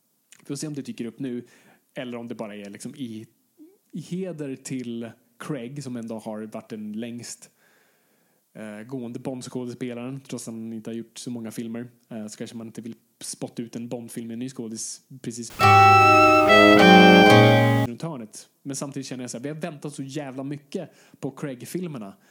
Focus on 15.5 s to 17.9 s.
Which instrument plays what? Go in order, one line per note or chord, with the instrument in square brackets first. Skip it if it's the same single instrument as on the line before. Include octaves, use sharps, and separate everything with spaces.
[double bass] G#2 [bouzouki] F#4 G4 [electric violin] E6
[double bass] D#4
[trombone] G#2 [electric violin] E5
[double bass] F#3 [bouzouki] C4 D4 [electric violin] G5
[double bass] A#2 [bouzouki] G#3 C#4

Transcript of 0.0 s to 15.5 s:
Vi får se om det dyker upp nu. Eller om det bara är liksom i, i heder till Craig som ändå har varit den längst eh, gående Bond-skådespelaren trots att han inte har gjort så många filmer. Eh, så kanske man inte vill spotta ut en Bond-film med en ny skådis precis